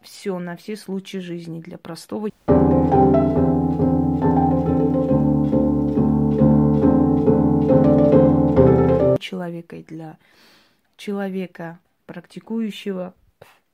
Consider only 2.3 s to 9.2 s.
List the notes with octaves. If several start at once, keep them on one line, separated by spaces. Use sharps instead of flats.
E2 D3 G3 C4 D5
C5
E2 D3 G3 C4 G5
E5
E2 D3 C4
E2 D3 C4
E2 D3 C4 A5
G5
C5
E2 D3 C4 A4
A4
C5
D2 D3 A3 C4 C5
D2 D3 A3 C4 C5
D2 D3 A3 C4
D2 D3 A3 C4 C5
E2 D3 A3 C4
E2 D3 A3 C4
E2 D3 A3 C4 C5
D5
D5
E2 D3 A3 C4 C5
E2 C3 G3 C5
A4
A4
C5
C3 D5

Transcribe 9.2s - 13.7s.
человека и для человека практикующего,